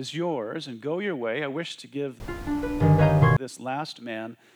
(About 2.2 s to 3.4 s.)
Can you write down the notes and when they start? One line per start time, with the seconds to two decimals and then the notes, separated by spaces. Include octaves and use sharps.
2.28 F4
2.47 D4
2.63 B4
2.80 G1 D#3
2.98 B4 C#5 D#5 F5 A#5 G6
3.21 B2 D#3 C6 C#6 G#6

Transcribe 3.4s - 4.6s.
this last man